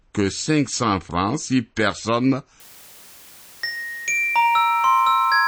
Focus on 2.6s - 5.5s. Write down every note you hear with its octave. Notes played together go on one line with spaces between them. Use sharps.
A#6
D7
A#5
E6
C6
E6
G#6